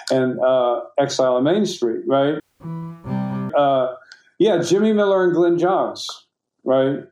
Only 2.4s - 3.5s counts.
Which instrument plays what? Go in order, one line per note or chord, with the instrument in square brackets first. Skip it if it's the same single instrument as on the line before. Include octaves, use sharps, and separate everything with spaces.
[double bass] E3
C3 G3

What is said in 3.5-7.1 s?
Uh, yeah, Jimmy Miller and Glyn Johns, right?